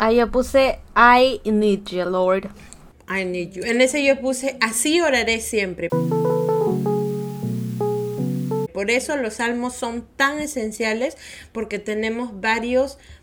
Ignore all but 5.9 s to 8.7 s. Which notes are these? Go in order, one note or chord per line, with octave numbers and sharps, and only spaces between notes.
C#3 E3 B3 B4
A4
B4
A4
A4
G#4
C#3 F#3 A3 F#4
G#4
B2 F#3 A3
G#4
C#3 F#3 B3
A4